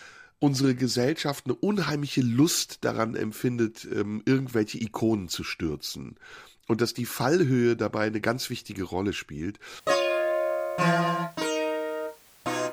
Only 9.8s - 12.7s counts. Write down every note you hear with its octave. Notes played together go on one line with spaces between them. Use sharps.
F4 C#5 D#5
E3 F3
D#4 A#4
B2 D#4 F4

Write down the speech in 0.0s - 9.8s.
unsere Gesellschaft eine unheimliche Lust daran empfindet, ähm, irgendwelche Ikonen zu stürzen und dass die Fallhöhe dabei eine ganz wichtige Rolle spielt